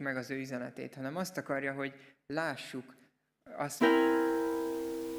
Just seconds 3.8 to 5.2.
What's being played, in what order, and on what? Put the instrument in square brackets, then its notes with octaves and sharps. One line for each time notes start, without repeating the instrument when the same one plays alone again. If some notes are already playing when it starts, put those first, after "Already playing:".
[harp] C4 E4 A#4 G5 G#5 F6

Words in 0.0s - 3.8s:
meg az ő üzenetét, hanem azt akarja, hogy lássuk azt,